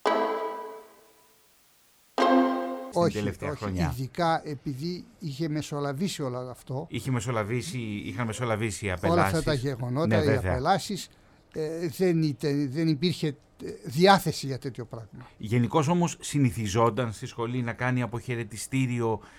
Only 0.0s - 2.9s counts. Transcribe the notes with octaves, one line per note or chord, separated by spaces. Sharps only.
A3 E4
C4 F4 C5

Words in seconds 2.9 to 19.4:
την τελευταία όχι, χρονιά; Ειδικά επειδή είχε μεσολαβήσει όλο αυτό. Είχε μεσολαβήσει, είχαν μεσολαβήσει οι απελάσεις. Όλα αυτά τα γεγονότα, Ναι, οι βέβαια. απελάσεις, ε, δεν, είτε- δεν υπήρχε ε, διάθεση για τέτοιο πράγμα. Γενικώς όμως συνηθιζόταν στη σχολή να κάνει αποχαιρετιστήριο,